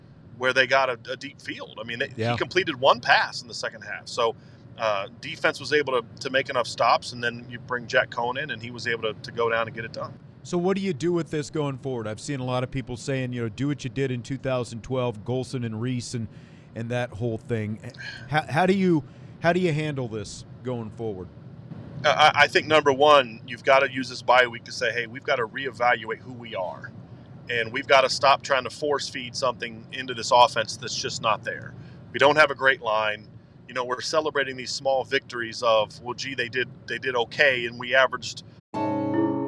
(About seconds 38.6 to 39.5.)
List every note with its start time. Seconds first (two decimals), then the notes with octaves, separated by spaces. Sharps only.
38.74 G#2 C3 C#4 A5
39.14 E4 G#4